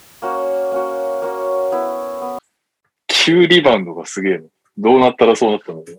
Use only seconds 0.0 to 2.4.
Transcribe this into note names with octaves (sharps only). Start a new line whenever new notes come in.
A#3 C#4 F#4
A#3 C#4 F#4
A#3 C#4 F#4
B3 E4 B4
B3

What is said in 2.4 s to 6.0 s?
9リバウンドがすげえの。どうなったらそうなったの